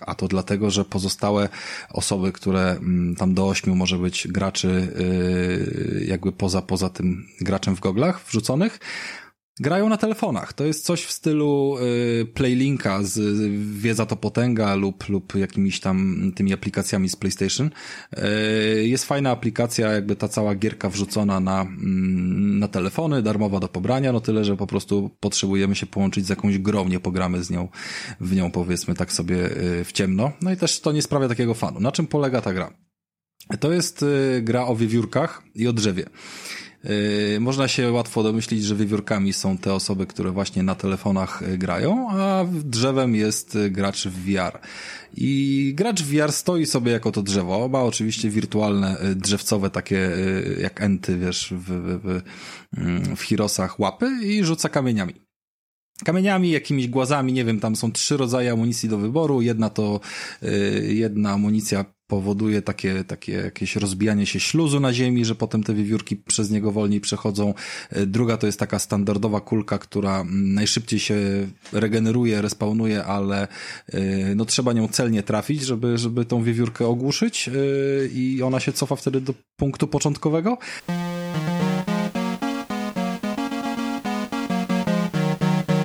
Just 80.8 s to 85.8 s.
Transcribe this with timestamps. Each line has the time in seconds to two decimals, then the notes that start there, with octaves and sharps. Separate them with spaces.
80.89 F3
81.34 D#3
81.47 F3
81.60 D#3 F#3
81.88 F3 G#3
82.15 F#3 A#3
82.42 A#3 C#4
82.70 G#3 B3
82.96 F#3 A#3
83.23 G#3 B3
83.38 A#3 C#4
83.50 A#3 C#4
83.64 A#3 C#4
83.78 A#3 C#4
84.05 G#3 B3
84.32 A#3 C#4
84.50 F#3 A#3
84.69 F#3 A#3
84.87 F3 G#3
85.14 D#3 F#3
85.41 D#3 F#3
85.68 D#3 F#3